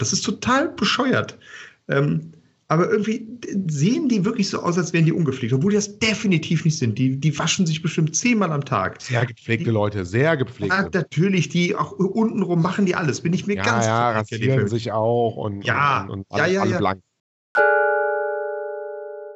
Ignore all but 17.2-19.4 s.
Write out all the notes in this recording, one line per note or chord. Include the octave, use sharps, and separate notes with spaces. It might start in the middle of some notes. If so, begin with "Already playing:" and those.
G#4 A4 D5 G#5 F6 F#6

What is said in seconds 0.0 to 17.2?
Das ist total bescheuert. Ähm, aber irgendwie sehen die wirklich so aus, als wären die ungepflegt, obwohl die das definitiv nicht sind. Die, die waschen sich bestimmt zehnmal am Tag. Sehr gepflegte die, Leute, sehr gepflegte. Ja, natürlich, die auch untenrum machen die alles, bin ich mir ja, ganz Ja, rasieren sich auch und, ja, und, und, und ja, alle, ja, alle blank.